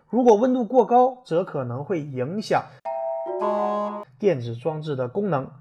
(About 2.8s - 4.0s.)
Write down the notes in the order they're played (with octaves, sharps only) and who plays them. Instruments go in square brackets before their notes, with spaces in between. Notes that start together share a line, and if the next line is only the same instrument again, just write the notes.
[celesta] E5 G5 A#5
F4 F#4 D5
[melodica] G#3 [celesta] A5 B5 C#6
[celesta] F#5 A#5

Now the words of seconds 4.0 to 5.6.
电子装置的功能。